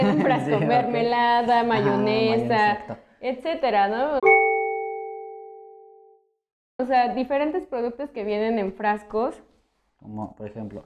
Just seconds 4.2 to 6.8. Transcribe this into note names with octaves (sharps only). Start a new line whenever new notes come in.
G4 A4 G5 C#7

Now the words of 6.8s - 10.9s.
O sea, diferentes productos que vienen en frascos. Como por ejemplo